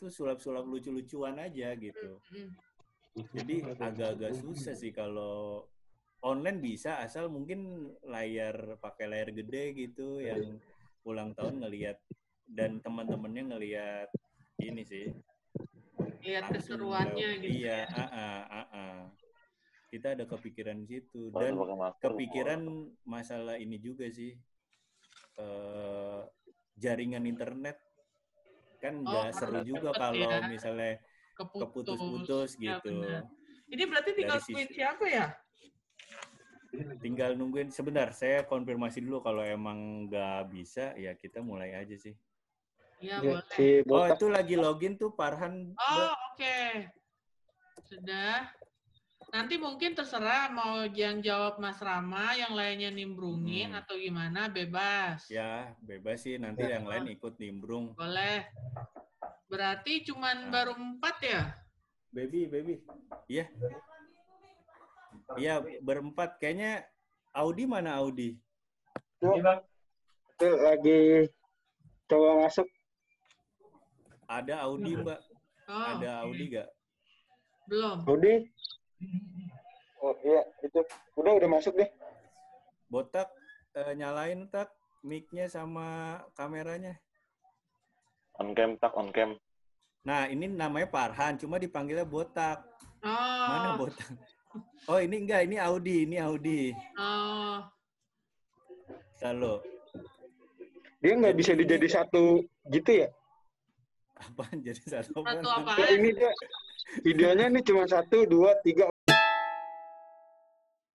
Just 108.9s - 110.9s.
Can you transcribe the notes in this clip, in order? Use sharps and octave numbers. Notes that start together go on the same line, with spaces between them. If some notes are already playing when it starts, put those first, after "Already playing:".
E5 G#5 A5